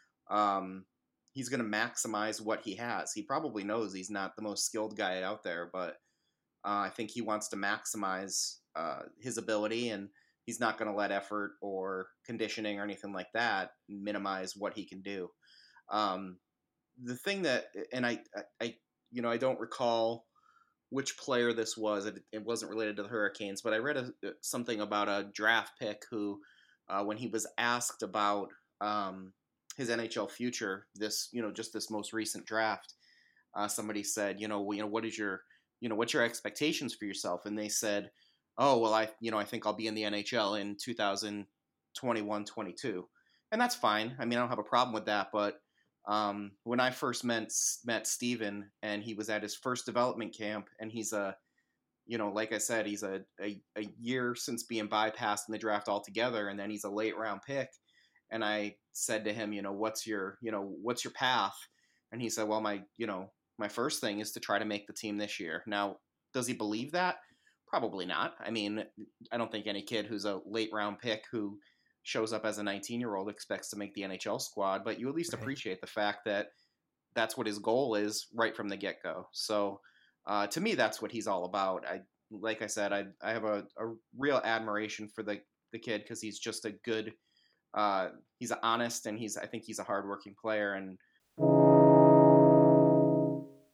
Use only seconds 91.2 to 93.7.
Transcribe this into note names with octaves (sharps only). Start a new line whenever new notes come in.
C#3 E3 D#4